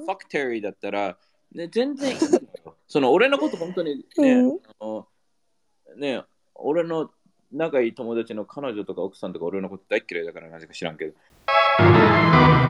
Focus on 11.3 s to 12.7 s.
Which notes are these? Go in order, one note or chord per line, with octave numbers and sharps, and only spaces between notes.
C#5 E5 G#5
G2 A#2 D#3 F#3 F4
G#3 D#4 E4 A4
E3 C6
D#2 D#3 B3 F#4 B4 D6
C3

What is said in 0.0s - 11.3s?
ファクテリーだったら、ね、全然いいのよ。その俺のこと本当にね、うん。あのね、俺の仲いい友達の彼女とか奥さんとか俺のこと大っ嫌いだからなぜか知らんけど、